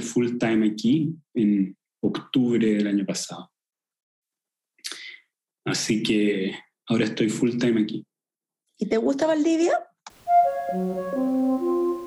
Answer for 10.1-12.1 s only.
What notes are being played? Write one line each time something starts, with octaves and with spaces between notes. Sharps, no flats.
F5
C#5
F#3
C#5
C4
F4